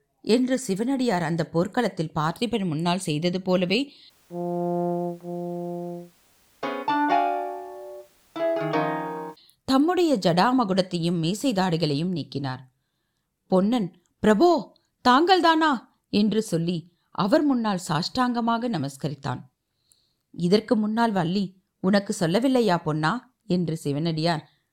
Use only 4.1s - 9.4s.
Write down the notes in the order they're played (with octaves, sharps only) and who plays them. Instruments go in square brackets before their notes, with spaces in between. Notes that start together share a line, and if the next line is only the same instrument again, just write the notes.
[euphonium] F3
F3
[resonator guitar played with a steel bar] B3 C#4 G#4 C5
D4 A5
F#4 D5 F5 G5 G#5
E4 G#4
D#3 G#4
D#3 F3 C#4 D#4 A#4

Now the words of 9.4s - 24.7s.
தம்முடைய ஜடாமகுடத்தையும் மீசைதாடுகளையும் நீக்கினார். பொன்னன் பிரபோ தாங்கள்தானா? என்று சொல்லி அவர் முன்னால் சாஷ்டாங்கமாக நமஸ்கரித்தான். இதற்கு முன்னால் வள்ளி உனக்கு சொல்லவில்லையா பொன்னா? என்று சிவனடியார்